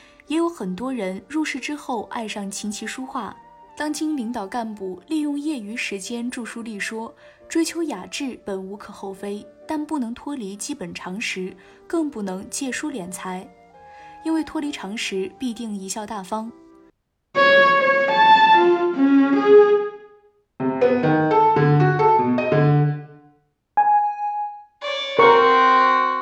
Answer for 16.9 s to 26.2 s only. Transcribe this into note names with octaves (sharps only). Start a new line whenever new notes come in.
C#5
C#5
A5
F4
C#4
G#4
C3
B3
D#3
A4
D3
F#4
A4
B2
D#5
D3
G#5
C#5 D5
C4 F#4 A#4 C#6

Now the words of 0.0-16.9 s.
也有很多人入仕之后爱上琴棋书画。当今领导干部利用业余时间著书立说，追求雅致本无可厚非，但不能脱离基本常识，更不能借书敛财，因为脱离常识必定贻笑大方。